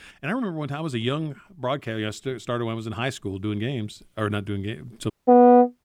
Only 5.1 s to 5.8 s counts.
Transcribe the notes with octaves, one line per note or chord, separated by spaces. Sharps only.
B3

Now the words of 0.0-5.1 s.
And I remember one time I was a young broadcaster. I started when I was in high school doing games, or not doing game, so